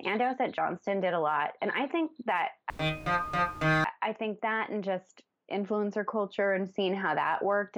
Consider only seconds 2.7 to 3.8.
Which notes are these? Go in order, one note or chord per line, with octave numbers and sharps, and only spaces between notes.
D#3
F3
F3
D#3